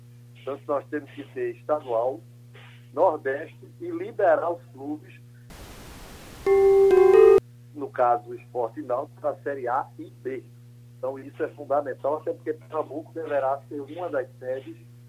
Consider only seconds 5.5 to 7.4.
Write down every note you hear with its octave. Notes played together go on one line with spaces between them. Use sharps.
G4
F#4
G4
A4